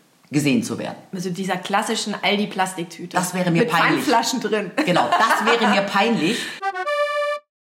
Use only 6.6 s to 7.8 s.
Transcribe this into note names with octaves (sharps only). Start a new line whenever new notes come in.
G4
F#4
D5